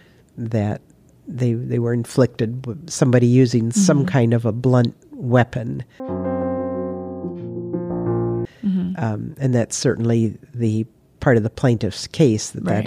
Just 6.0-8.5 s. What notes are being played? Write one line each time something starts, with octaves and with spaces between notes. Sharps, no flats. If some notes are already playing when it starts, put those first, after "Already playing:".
Already playing: C4
F#2
C4
C4
F#2
F#3
C4
C4
F3
A#2
F3
F3
A#1
A#2